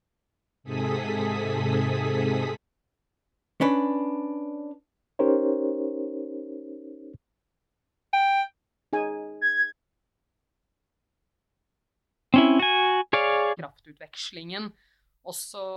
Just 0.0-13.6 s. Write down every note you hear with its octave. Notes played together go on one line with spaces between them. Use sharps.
G#2 C3 G#4 A4 D#6 B6
C#4 D4 B4
C#4 D#4 G4 A#4 C5 C#5
G5
D#4 G#4 G#5
G#6
C4 C#4 E4
F#4 G#5
G#4 C#5 D5 F5